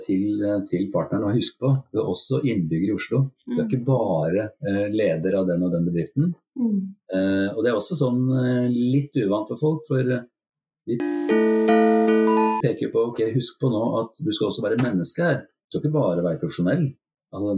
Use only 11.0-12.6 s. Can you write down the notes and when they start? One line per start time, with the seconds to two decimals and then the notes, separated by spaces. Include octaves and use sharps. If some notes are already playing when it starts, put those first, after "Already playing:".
Already playing: D4 F4
11.29 A3 E4 A4
11.68 A3 E4 A4 F5
12.07 A3 E4 A4
12.27 B5
12.37 A5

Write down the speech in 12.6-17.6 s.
peker på ok, husk på nå at du skal også være menneske her. Du skal ikke bare være profesjonell. Altså